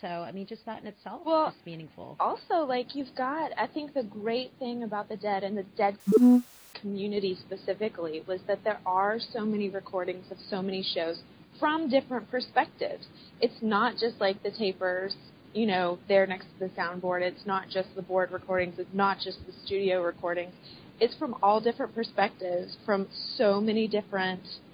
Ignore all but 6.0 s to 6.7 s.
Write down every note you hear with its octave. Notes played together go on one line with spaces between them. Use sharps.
G3
A4
B3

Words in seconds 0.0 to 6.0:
So I mean, just that in itself Well, is meaningful. also like you've got i think the great thing about the dead and the dead